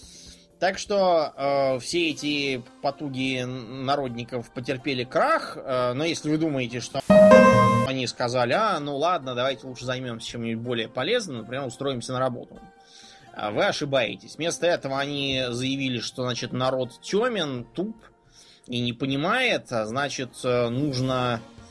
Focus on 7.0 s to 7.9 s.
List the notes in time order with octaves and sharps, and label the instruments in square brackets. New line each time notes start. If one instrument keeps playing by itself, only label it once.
[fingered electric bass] G3 [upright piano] D#5
[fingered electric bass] A#3 [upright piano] C5
[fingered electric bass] A#2